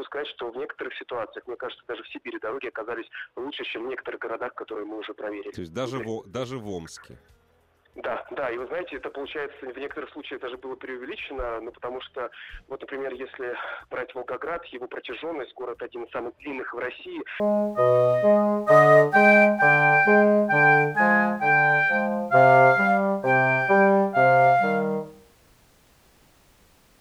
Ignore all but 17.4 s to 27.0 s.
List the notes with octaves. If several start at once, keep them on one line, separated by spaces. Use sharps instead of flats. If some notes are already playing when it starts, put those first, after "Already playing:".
Already playing: G#3
B2 D#5
G#3
D3 D#5
G#3 G5
D3 G5
G#3
D3 G5
F3 G#3 G#5
D3 G5
F3 G#3
C3 F5
G3
C3 G5
G3
C3 F5
D#3 G3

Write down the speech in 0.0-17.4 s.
сказать, что в некоторых ситуациях, мне кажется, даже в Сибири дороги оказались лучше, чем в некоторых городах, которые мы уже проверили. То есть даже, в, даже в Омске. Да, да, и вы знаете, это получается в некоторых случаях даже было преувеличено, ну потому что, вот, например, если брать Волгоград, его протяженность, город один из самых длинных в России,